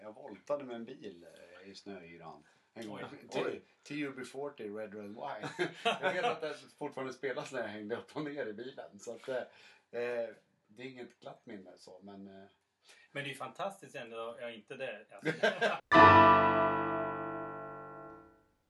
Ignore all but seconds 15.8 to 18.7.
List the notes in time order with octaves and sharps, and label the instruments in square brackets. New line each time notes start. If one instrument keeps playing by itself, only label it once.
[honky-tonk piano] G1 E4 B5 D6 A6